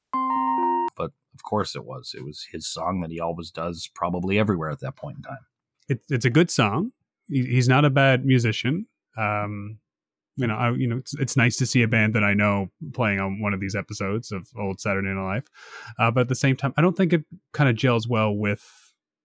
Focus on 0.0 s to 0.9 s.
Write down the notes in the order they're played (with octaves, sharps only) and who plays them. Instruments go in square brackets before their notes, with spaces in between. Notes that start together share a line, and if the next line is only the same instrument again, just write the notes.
[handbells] C4 C6
A#5
C4
A#5
F4
A#5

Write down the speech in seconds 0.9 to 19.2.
But of course it was. It was his song that he always does, probably everywhere at that point in time. it, it's a good song. He, he's not a bad musician. Um, you know, I, you know, it's, it's nice to see a band that I know playing on one of these episodes of Old Saturday Night Live. Uh, but at the same time, I don't think it kind of gels well with